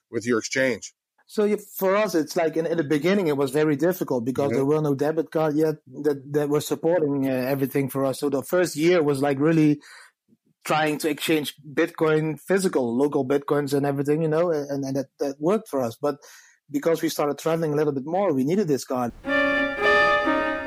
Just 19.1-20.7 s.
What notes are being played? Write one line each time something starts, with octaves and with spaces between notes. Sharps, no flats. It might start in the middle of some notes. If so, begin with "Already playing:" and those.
C#4 D5
G#4 D5
C#4 D#4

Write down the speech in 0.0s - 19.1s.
with your exchange? So for us, it's like in, in, the beginning, it was very difficult because mm-hmm. there were no debit card yet that, that were supporting uh, everything for us. So the first year was like really trying to exchange Bitcoin, physical, local Bitcoins and everything, you know, and, and that, that worked for us. But because we started traveling a little bit more, we needed this card.